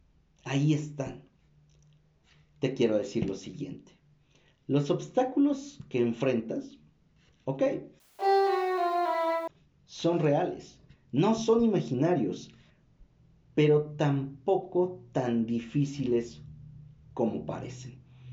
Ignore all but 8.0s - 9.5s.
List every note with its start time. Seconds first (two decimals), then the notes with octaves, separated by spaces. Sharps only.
8.20 G4
8.49 F#4
8.77 F4
9.05 E4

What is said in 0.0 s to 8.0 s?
Ahí están te quiero decir lo siguiente. Los obstáculos que enfrentas, ok,